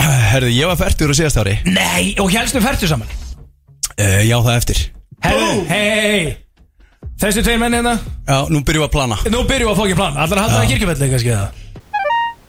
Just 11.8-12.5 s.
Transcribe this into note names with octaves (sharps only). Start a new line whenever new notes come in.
G#5
G5
D5
A#5